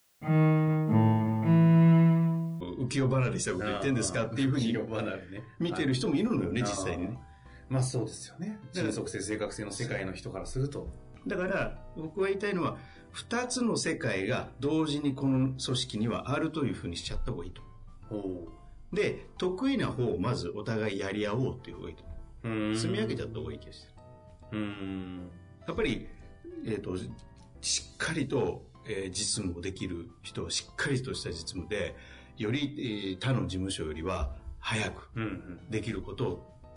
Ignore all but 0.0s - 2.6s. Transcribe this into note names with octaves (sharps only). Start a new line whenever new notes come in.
D#3
A2
E3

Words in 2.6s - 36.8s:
浮世離れしたこと言ってんですかっていうふうに広離れね。見てる人もいるのよね、はい実際にね。まあそうですよね。迅速性、正確性の世界の人からすると。だから、僕が言いたいのは、二つの世界が同時にこの組織にはあるというふうにしちゃった方がいいと。ほで、得意な方をまずお互いやり合おうっていう方がいいと。積み上げちゃった方がいい気がしてる。うん。やっぱり、えっ、と、しっかりと、えー実務をできる人はしっかりとした実務で、より、えー他の事務所よりは、早く。できることを